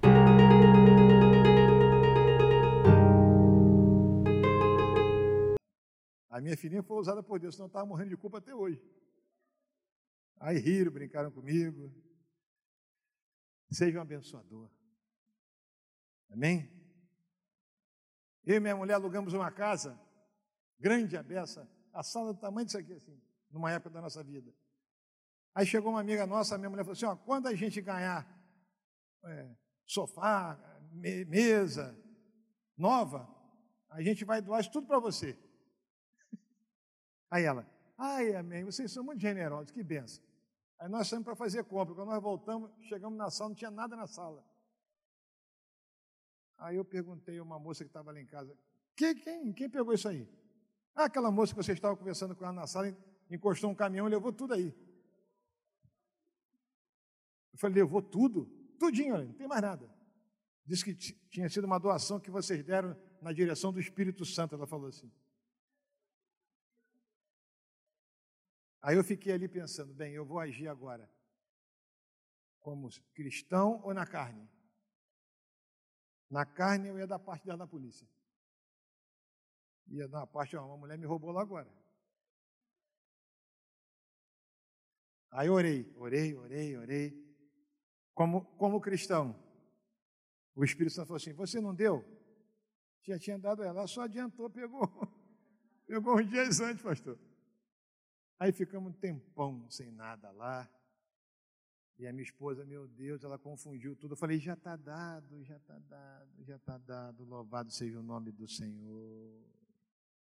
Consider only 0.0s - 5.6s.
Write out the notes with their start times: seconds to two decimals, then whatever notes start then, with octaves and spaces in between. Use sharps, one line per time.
0.03 C2 C3 G3 G#4
0.15 A#4
0.27 G#4
0.39 A#4
0.50 G#4
0.62 A#4
0.74 G#4
0.86 A#4
0.97 G#4
1.09 A#4
1.21 G#4
1.33 A#4
1.45 G#4
1.56 A#4
1.68 G#4
1.80 A#4
1.92 G#4
2.03 A#4
2.16 G#4
2.27 A#4
2.39 G#4
2.51 A#4
2.63 G#4
2.84 G2 D#3 G#3 G4
4.26 G#4
4.43 C5
4.61 G#4
4.78 G#4
4.96 G#4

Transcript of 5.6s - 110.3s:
A minha filhinha foi usada por Deus, senão estava morrendo de culpa até hoje. Aí riram, brincaram comigo. Seja um abençoador. Amém? Eu e minha mulher alugamos uma casa, grande a beça, a sala do tamanho disso aqui, assim, numa época da nossa vida. Aí chegou uma amiga nossa, minha mulher falou assim: ó, quando a gente ganhar é, sofá, me, mesa nova, a gente vai doar isso tudo para você. Aí ela, ai, amém, vocês são muito generosos, que benção. Aí nós saímos para fazer compra. Quando nós voltamos, chegamos na sala, não tinha nada na sala. Aí eu perguntei a uma moça que estava ali em casa: quem, quem, quem pegou isso aí? Ah, aquela moça que você estava conversando com ela na sala, encostou um caminhão e levou tudo aí. Eu falei, levou tudo? Tudinho, não tem mais nada. Disse que tinha sido uma doação que vocês deram na direção do Espírito Santo, ela falou assim. Aí eu fiquei ali pensando, bem, eu vou agir agora como cristão ou na carne? Na carne eu ia dar parte dela na polícia. Ia dar uma parte, uma mulher me roubou lá agora. Aí orei, orei, orei, orei. Como, como cristão, o Espírito Santo falou assim: Você não deu? Já tinha dado ela, só adiantou, pegou. Pegou uns dias antes, pastor. Aí ficamos um tempão sem nada lá. E a minha esposa, meu Deus, ela confundiu tudo. Eu falei: Já está dado, já está dado, já está dado. Louvado seja o nome do Senhor.